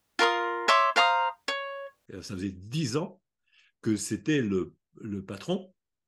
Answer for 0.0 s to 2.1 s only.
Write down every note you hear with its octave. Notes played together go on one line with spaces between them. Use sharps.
F4 A#4 C6 D#6
C#5 E5 C6 D6
C5 F5 A#5 D#6
C#5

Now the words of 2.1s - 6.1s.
ça faisait dix ans que c'était le, patron